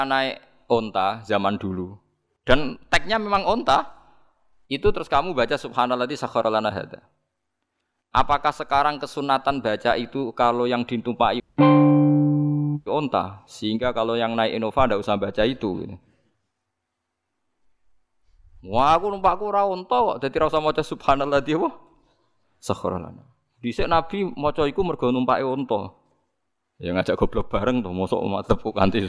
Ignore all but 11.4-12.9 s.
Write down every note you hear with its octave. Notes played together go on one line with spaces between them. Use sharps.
D3 D4 C5 G5 C6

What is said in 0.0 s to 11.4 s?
naik onta zaman dulu dan tagnya memang onta, itu terus kamu baca subhanalladzi sakhkhara lana hadza. Apakah sekarang kesunatan baca itu kalau yang ditumpai